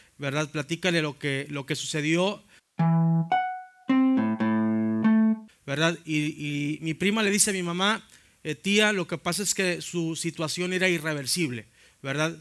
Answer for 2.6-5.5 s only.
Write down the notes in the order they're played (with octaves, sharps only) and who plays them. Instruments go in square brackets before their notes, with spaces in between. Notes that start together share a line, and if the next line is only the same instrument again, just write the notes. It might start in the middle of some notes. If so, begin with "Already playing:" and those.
[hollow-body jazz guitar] E3
F#5
C4
A2
A2
A3